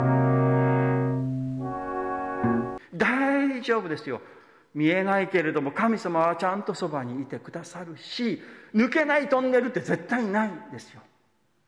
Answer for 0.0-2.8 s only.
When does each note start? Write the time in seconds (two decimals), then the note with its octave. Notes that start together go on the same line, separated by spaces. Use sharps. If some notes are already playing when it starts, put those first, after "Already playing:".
Already playing: C3 D#3 F#3 A#3 D#4
1.59 D#3 A#3 C#4 F#4
2.44 A#2